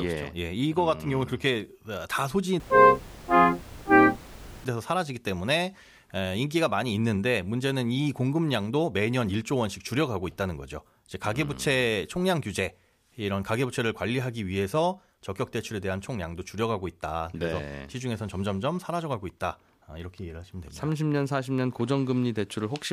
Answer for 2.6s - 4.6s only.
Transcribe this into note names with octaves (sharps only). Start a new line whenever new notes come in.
C3 G3 A#3 G#4 C5
F3 C4 F4 G#4
A#2 G3 C4 D#4 G4